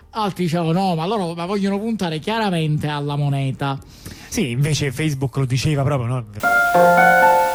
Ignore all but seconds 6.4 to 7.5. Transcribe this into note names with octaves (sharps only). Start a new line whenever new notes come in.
F5
F3
F#5
A5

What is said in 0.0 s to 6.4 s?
altri dicevano no, ma loro ma vogliono puntare chiaramente alla moneta. Sì, invece Facebook lo diceva proprio, no?